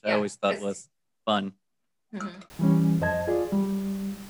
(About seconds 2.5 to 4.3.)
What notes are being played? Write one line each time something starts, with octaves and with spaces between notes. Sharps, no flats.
E3 G3 C#4
F2 C5 D#5 A5 G#6
F4 G#4 D5
G3